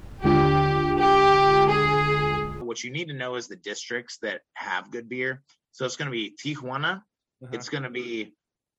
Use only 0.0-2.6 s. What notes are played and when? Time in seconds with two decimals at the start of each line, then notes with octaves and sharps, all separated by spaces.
0.24 D#2 D3 G#3 D4 F4 G4
0.97 G4
1.69 G#4